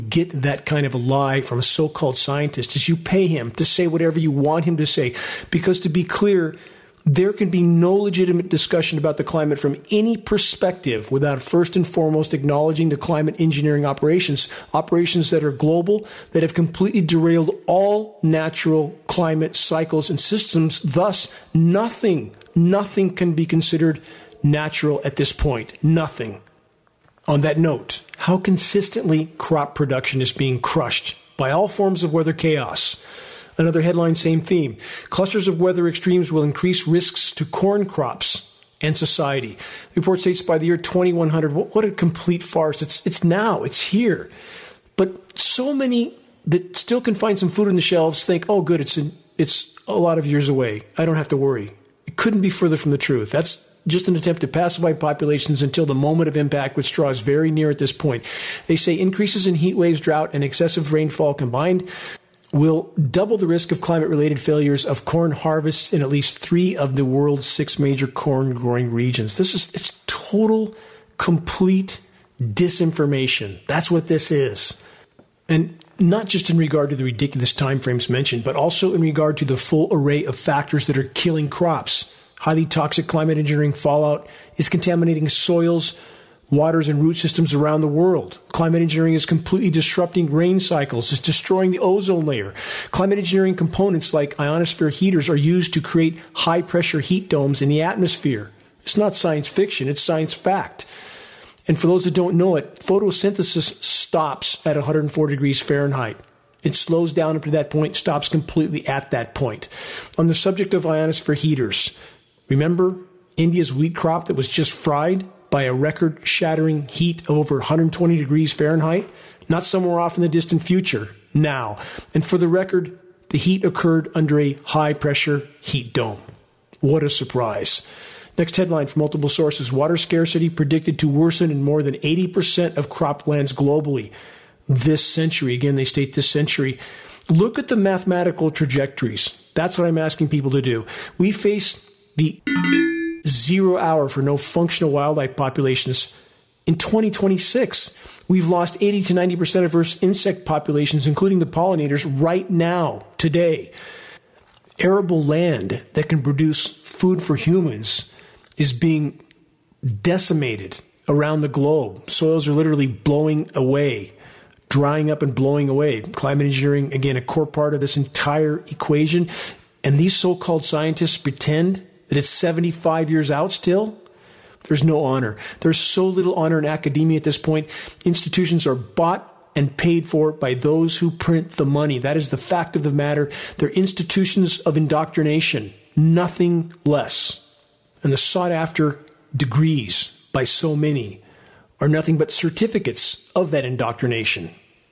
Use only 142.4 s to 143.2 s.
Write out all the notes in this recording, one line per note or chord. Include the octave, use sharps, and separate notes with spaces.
C#4
F3
C#4
E4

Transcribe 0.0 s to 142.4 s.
get that kind of a lie from a so called scientist is you pay him to say whatever you want him to say. Because to be clear, there can be no legitimate discussion about the climate from any perspective without first and foremost acknowledging the climate engineering operations, operations that are global, that have completely derailed all natural climate cycles and systems. Thus, nothing, nothing can be considered natural at this point. Nothing. On that note, how consistently crop production is being crushed by all forms of weather chaos Another headline, same theme. Clusters of weather extremes will increase risks to corn crops and society. The report states by the year 2100, what, a complete farce. It's, it's now, it's here. But so many that still can find some food in the shelves think, oh, good, it's, in, it's a lot of years away. I don't have to worry. It couldn't be further from the truth. That's just an attempt to pacify populations until the moment of impact, which draws very near at this point. They say increases in heat waves, drought, and excessive rainfall combined will double the risk of climate related failures of corn harvests in at least three of the world's six major corn growing regions. This is it's total, complete disinformation. That's what this is. And not just in regard to the ridiculous timeframes mentioned, but also in regard to the full array of factors that are killing crops. Highly toxic climate engineering fallout is contaminating soils, waters and root systems around the world. Climate engineering is completely disrupting rain cycles, it's destroying the ozone layer. Climate engineering components like ionosphere heaters are used to create high pressure heat domes in the atmosphere. It's not science fiction, it's science fact. And for those that don't know it, photosynthesis stops at 104 degrees Fahrenheit. It slows down up to that point, stops completely at that point. On the subject of ionosphere heaters, remember India's wheat crop that was just fried? By a record shattering heat of over 120 degrees Fahrenheit. not somewhere off in the distant future, now. And for the record, the heat occurred under a high pressure heat dome. What a surprise. Next headline from multiple sources Water scarcity predicted to worsen in more than 80% of croplands globally this century. Again, they state this century. Look at the mathematical trajectories. That's what I'm asking people to do. We face the